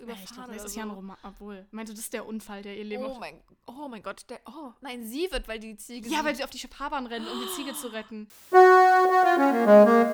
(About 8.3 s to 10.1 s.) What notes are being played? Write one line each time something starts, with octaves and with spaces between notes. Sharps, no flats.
F#4
F#4
F4
C#4
A#3
G#3
A#3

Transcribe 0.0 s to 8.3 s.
ich überfahren dachte, das ist so. ja ein Roman. Obwohl, meinst du, das ist der Unfall, der ihr Leben Oh mein, oh mein Gott, der, oh, nein, sie wird, weil die Ziege... Ja, weil sie auf die Fahrbahn rennt, um die Ziege zu retten.